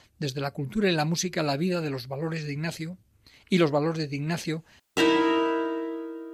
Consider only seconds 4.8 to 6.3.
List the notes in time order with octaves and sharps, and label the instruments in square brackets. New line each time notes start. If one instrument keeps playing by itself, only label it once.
[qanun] D#4 E4 A#4 E5